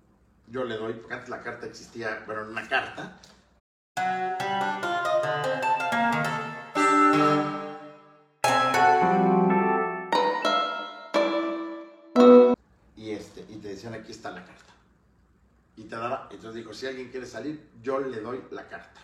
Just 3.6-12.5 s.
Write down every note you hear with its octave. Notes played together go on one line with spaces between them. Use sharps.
F#3
G3
D4
F4
D#5
D3
C4
A5
F5
A#3
D#3
A4
D4 G4 E6
D3 G3
C4 E5 G#5
F#4 A4 F#5
F3 G3 C4
G4 A4 E5
B4 A#5
E5 F5
E4 D5
B3 F#4 E5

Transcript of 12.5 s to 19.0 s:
y, este, y te decían, aquí está la carta. Y te daba, entonces dijo, si alguien quiere salir, yo le doy la carta.